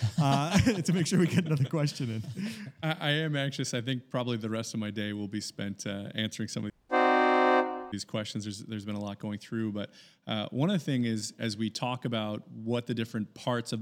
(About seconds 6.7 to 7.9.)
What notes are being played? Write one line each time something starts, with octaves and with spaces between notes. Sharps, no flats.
C4 D#4 F#4 C5 D5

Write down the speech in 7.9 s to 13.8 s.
these questions. There's there's been a lot going through, but uh, one of the things is as we talk about what the different parts of